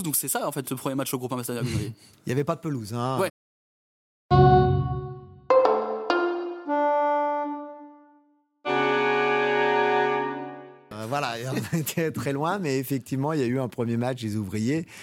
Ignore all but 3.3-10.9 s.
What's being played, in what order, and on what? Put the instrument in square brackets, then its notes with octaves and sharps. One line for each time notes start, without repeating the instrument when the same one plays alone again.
[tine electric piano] C#2 F#2 B2 [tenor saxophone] F#4
[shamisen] C5
A3
F4
[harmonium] D4
[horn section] C#3 B3 D4 F#4 G#5 A#5